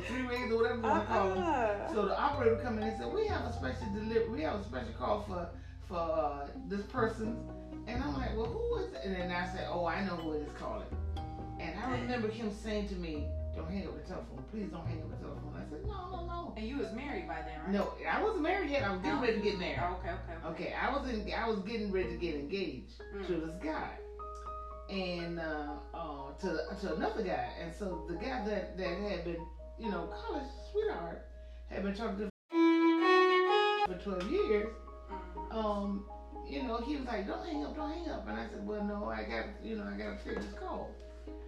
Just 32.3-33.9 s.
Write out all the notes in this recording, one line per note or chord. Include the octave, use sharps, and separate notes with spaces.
E4
F#4
G#4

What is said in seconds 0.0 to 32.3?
three ways or whatever to call them. Uh-uh. So the operator come in and said, "We have a special delivery. We have a special call for for uh, this person." And I'm like, "Well, who is?" It? And then I said, "Oh, I know who it is calling." And I remember him saying to me, "Don't hang up the telephone. Please don't hang up the telephone." I said, "No, no, no." And you was married by then, right? No, I wasn't married yet. I was getting ready to get married. Oh, okay, okay, okay. Okay, I was in. I was getting ready to get engaged mm. to this guy and uh, uh, to to another guy. And so the guy that that had been, you know, college sweetheart, had been talking to